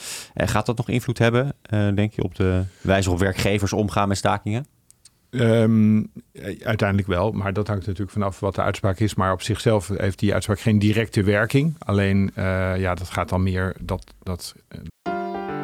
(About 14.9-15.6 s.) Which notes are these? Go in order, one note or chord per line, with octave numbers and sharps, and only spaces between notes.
G3 F4
G4
D3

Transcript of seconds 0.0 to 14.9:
En gaat dat nog invloed hebben, denk je, op de wijze waarop werkgevers omgaan met stakingen? Um, uiteindelijk wel, maar dat hangt natuurlijk vanaf wat de uitspraak is. Maar op zichzelf heeft die uitspraak geen directe werking. Alleen, uh, ja, dat gaat dan meer dat, dat